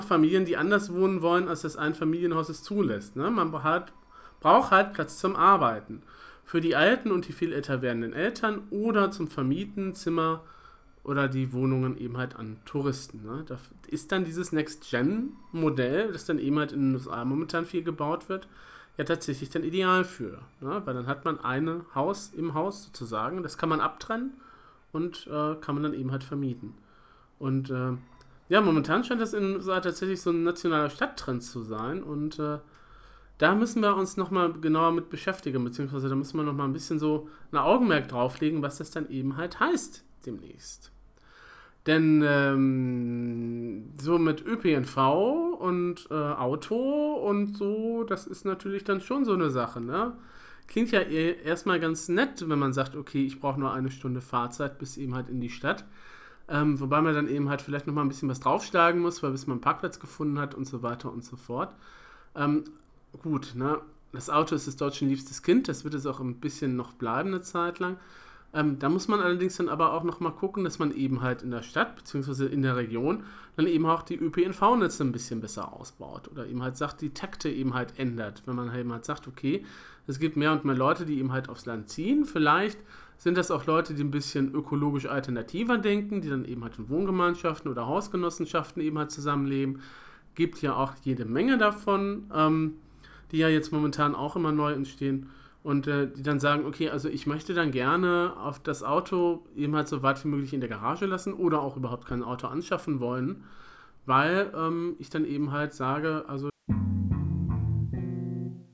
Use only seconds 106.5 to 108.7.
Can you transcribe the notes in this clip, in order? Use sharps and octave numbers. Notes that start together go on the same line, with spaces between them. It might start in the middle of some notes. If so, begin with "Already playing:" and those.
F#2 G#3 B3
F2 C#3 E3 F3
D#2 A2 G3 A3
B2 F3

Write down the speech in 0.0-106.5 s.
Familien, die anders wohnen wollen, als das ein Familienhaus es zulässt. Ne? Man braucht, braucht halt Platz zum Arbeiten. Für die alten und die viel älter werdenden Eltern oder zum Vermieten, Zimmer oder die Wohnungen eben halt an Touristen. Ne? Da ist dann dieses Next-Gen-Modell, das dann eben halt in den USA momentan viel gebaut wird, ja tatsächlich dann ideal für. Ne? Weil dann hat man ein Haus im Haus sozusagen, das kann man abtrennen und äh, kann man dann eben halt vermieten. Und äh, ja, momentan scheint das in USA tatsächlich so ein nationaler Stadttrend zu sein und äh, da müssen wir uns nochmal genauer mit beschäftigen, beziehungsweise da müssen wir nochmal ein bisschen so ein Augenmerk drauflegen, was das dann eben halt heißt demnächst. Denn ähm, so mit ÖPNV und äh, Auto und so, das ist natürlich dann schon so eine Sache, ne? Klingt ja e-, erstmal ganz nett, wenn man sagt, okay, ich brauche nur eine Stunde Fahrzeit bis eben halt in die Stadt. Ähm, wobei man dann eben halt vielleicht nochmal ein bisschen was draufschlagen muss, weil bis man einen Parkplatz gefunden hat und so weiter und so fort. Ähm, gut, ne? das Auto ist das Deutschen liebstes Kind, das wird es auch ein bisschen noch bleiben eine Zeit lang. Ähm, da muss man allerdings dann aber auch nochmal gucken, dass man eben halt in der Stadt bzw. in der Region dann eben auch die ÖPNV-Netze ein bisschen besser ausbaut oder eben halt sagt, die Takte eben halt ändert. Wenn man eben halt sagt, okay, es gibt mehr und mehr Leute, die eben halt aufs Land ziehen, vielleicht sind das auch Leute, die ein bisschen ökologisch alternativer denken, die dann eben halt in Wohngemeinschaften oder Hausgenossenschaften eben halt zusammenleben. Gibt ja auch jede Menge davon, ähm, die ja jetzt momentan auch immer neu entstehen und äh, die dann sagen, okay, also ich möchte dann gerne auf das Auto eben halt so weit wie möglich in der Garage lassen oder auch überhaupt kein Auto anschaffen wollen, weil ähm, ich dann eben halt sage, also